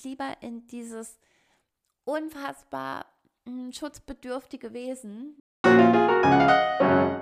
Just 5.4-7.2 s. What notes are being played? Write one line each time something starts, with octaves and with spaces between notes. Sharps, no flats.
A#2 F3 A#3 C#4 F#4
F4
F4 G#4
F#4 A#4
C#2 C#3 F3 G#5
F#5
F5
D#5 F#5
G#1 F#2 C#3 F#3 C#4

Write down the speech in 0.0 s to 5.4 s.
lieber in dieses unfassbar hm, schutzbedürftige Wesen,